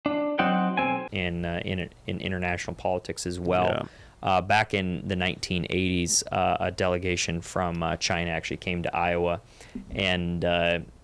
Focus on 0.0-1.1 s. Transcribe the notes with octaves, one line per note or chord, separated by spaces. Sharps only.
D4
F#3 C4 D#4 F#5 G5
B1 F#3 C4 G#5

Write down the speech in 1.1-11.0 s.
in uh, in in international politics as well. Yeah. Uh, back in the 1980s, uh, a delegation from uh, China actually came to Iowa, and uh,